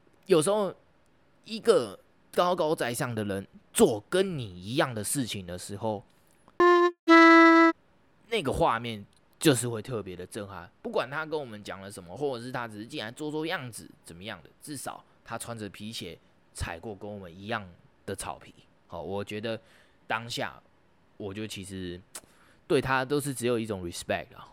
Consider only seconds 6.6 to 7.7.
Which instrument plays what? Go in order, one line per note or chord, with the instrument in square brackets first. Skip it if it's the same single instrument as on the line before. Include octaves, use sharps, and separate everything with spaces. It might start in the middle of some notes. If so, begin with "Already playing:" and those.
Already playing: [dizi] F4
E4